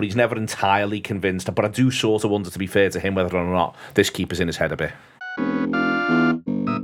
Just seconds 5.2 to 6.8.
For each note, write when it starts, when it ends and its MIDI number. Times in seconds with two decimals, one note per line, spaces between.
5.21 5.36 78
5.37 5.96 29
5.37 5.65 59
5.37 5.65 61
5.73 6.31 62
5.73 6.31 65
5.73 6.31 77
6.09 6.33 40
6.46 6.81 31
6.67 6.77 46
6.67 6.77 76
6.67 6.77 87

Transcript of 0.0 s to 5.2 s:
But he's never entirely convinced. But I do sort of wonder, to be fair to him, whether or not this keeper's in his head a bit.